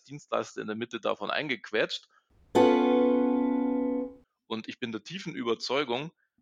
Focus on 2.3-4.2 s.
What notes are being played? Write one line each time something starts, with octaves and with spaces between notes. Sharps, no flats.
B3 C#4 F4 A4 B4 F#5